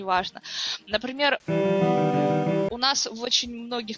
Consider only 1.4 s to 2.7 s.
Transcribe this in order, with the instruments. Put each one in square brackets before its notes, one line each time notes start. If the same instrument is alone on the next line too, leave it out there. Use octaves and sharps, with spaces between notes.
[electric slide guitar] E3 [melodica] G3
[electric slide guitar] F3
[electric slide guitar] E3 [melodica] B3
[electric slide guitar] D#3
[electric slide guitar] D3 [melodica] G3
[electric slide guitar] D#3
[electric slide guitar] E3 [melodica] G3